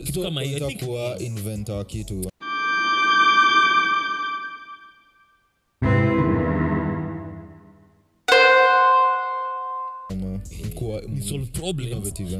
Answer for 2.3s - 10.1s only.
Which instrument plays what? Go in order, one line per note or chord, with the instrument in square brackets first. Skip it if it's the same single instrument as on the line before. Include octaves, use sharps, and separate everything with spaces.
[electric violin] D6 G6
[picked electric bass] G#2 C3 [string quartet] C4 E4 B4
[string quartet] E2 G2 [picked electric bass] D#3
[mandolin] C5 F#5